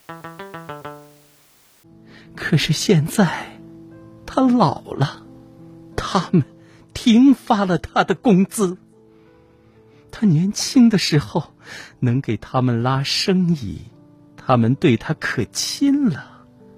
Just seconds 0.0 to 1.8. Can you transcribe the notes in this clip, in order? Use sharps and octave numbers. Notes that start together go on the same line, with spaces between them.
E3
E3
G3
E3
D3
D3